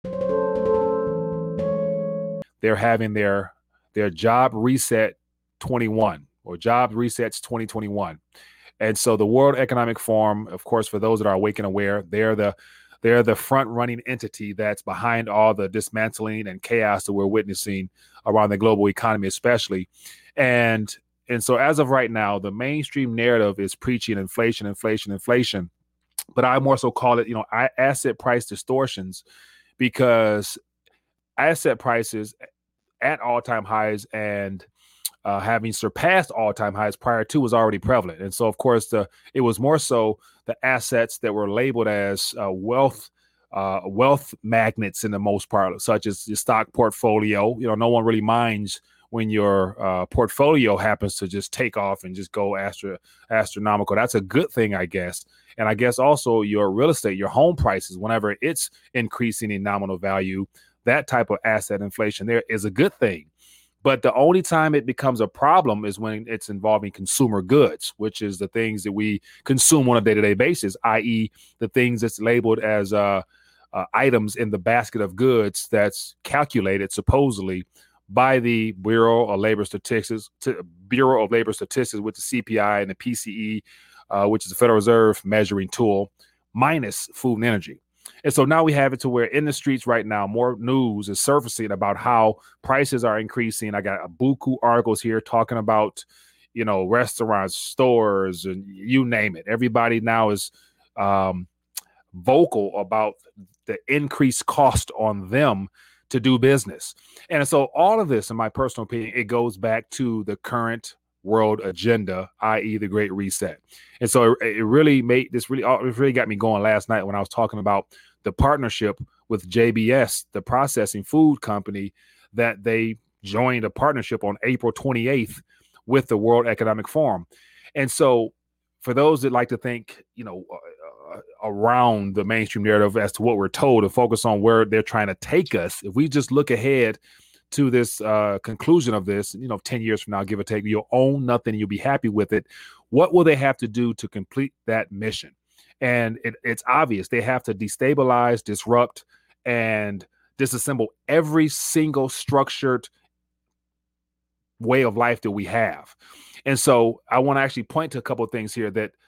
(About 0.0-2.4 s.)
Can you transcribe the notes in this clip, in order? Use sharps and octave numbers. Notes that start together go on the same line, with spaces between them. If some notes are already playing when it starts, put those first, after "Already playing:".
F#3 C5
C#5
C5
C#4 A4
A3 C5
A4
C5
C#4
E3
E3
G#3 C#5